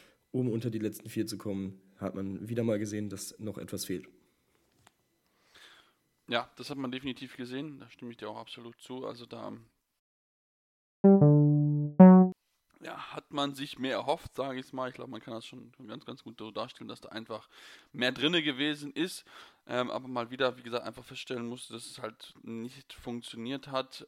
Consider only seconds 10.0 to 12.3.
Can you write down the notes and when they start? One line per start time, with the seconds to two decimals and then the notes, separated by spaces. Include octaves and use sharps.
11.04 G3
11.21 D3
11.99 F#3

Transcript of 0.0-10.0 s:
um unter die letzten vier zu kommen, hat man wieder mal gesehen, dass noch etwas fehlt. Ja, das hat man definitiv gesehen, da stimme ich dir auch absolut zu. Also da